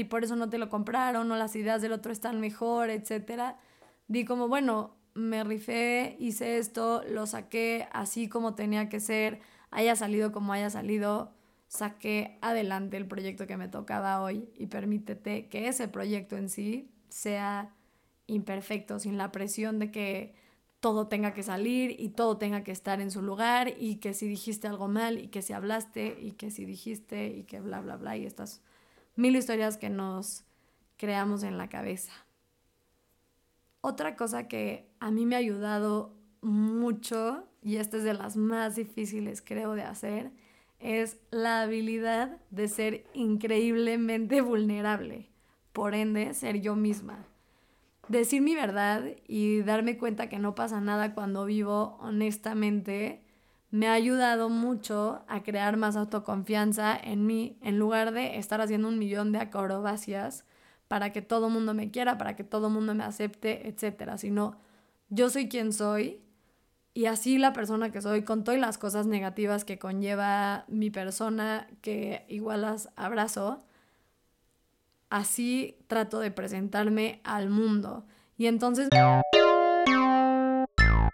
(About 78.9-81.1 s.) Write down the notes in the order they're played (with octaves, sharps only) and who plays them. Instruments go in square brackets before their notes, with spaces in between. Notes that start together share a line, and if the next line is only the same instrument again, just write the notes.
[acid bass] C3 [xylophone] D5 F#5
[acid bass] F4 [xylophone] G#4 D5 D#5
[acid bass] C4 [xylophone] C#6 C#7
[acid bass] A1 [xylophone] E6 A6 C7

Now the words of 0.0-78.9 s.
por eso no te lo compraron o las ideas del otro están mejor, etcétera, di como, bueno, me rifé, hice esto, lo saqué así como tenía que ser, haya salido como haya salido, saqué adelante el proyecto que me tocaba hoy y permítete que ese proyecto en sí sea imperfecto, sin la presión de que todo tenga que salir y todo tenga que estar en su lugar y que si dijiste algo mal y que si hablaste y que si dijiste y que bla, bla, bla y estas mil historias que nos creamos en la cabeza. Otra cosa que a mí me ha ayudado mucho, y esta es de las más difíciles creo de hacer, es la habilidad de ser increíblemente vulnerable, por ende ser yo misma. Decir mi verdad y darme cuenta que no pasa nada cuando vivo honestamente me ha ayudado mucho a crear más autoconfianza en mí en lugar de estar haciendo un millón de acrobacias para que todo el mundo me quiera, para que todo el mundo me acepte, etcétera, sino yo soy quien soy y así la persona que soy, con todas las cosas negativas que conlleva mi persona, que igual las abrazo, así trato de presentarme al mundo. Y entonces